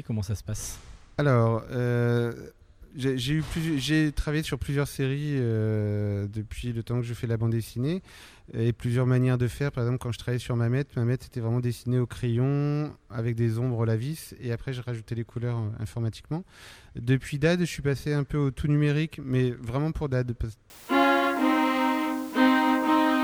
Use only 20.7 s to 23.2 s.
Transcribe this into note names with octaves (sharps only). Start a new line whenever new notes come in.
C#4 F4
C4 D#4
C4 D#4
C4 D#4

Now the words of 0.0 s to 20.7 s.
Comment ça se passe? Alors, j'ai travaillé sur plusieurs séries euh, depuis le temps que je fais la bande dessinée et plusieurs manières de faire. Par exemple, quand je travaillais sur Mamet, Mamet c'était vraiment dessiné au crayon avec des ombres la vis et après j'ai rajouté les couleurs euh, informatiquement. Depuis Dad, je suis passé un peu au tout numérique, mais vraiment pour Dad parce